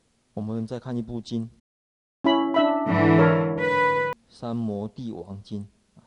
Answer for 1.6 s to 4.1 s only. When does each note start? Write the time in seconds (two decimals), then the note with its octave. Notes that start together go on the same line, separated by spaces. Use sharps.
2.24 C#4 E4 B5
2.54 D4 E5 B5
2.86 G#2 D3 E3
3.18 A4 A#4 C#5
3.60 B4